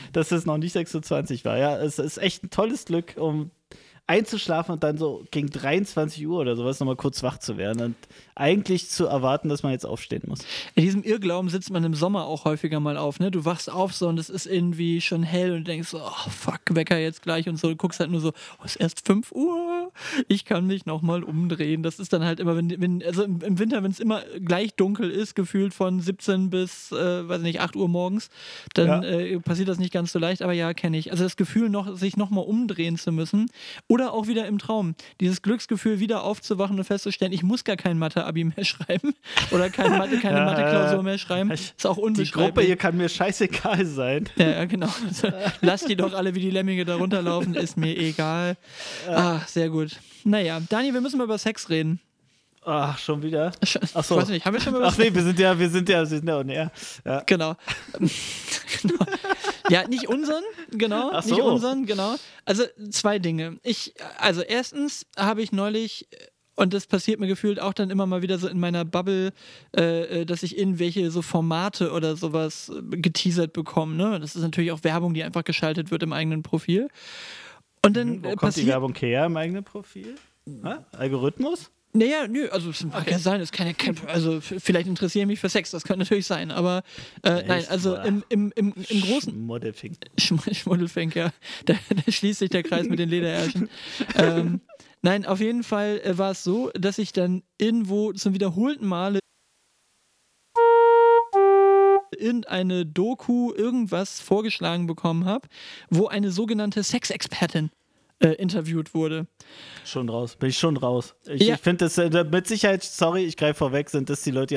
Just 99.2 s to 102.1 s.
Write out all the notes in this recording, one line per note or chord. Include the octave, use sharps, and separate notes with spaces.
A#4
G4